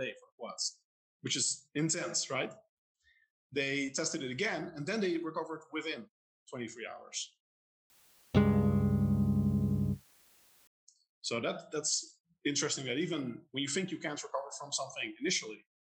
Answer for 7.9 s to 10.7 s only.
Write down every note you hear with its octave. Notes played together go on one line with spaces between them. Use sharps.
C#2 G2 G#3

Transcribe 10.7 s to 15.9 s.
So that that's interesting that even when you think you can't recover from something initially,